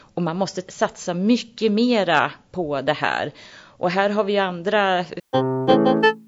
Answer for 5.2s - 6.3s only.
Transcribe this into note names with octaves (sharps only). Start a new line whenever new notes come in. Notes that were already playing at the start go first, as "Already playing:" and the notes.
C3 C4
E3 A3 C4 C#4 G#4
C4
A4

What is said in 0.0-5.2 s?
och man måste satsa mycket mera på det här. Och här har vi andra,